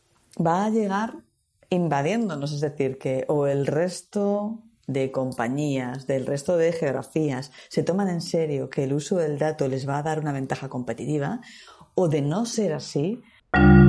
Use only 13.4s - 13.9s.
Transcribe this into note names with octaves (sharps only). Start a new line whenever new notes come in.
D2 C#3 G3 D4 F4